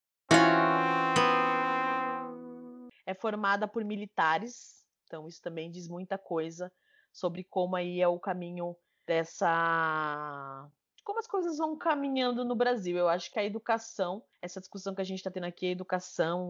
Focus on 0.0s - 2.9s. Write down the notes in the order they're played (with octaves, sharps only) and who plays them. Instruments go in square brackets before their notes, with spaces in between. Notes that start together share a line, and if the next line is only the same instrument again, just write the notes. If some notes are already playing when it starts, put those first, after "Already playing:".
[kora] E3 C#4 F4 [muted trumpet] C4 [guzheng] F#4 C#5
[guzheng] B3